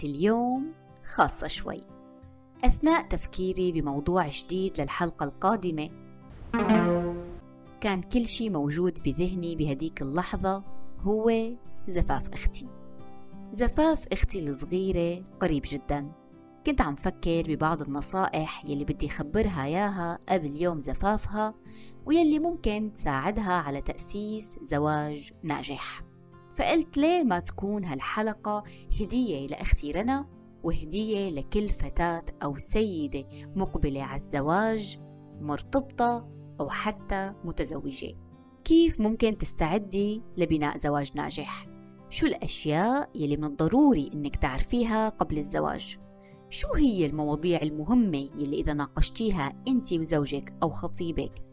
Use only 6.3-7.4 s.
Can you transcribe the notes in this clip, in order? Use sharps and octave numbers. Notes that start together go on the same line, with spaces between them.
A#3
G#3
F#3
A3
F3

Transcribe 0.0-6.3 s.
اليوم خاصة شوي. أثناء تفكيري بموضوع جديد للحلقة القادمة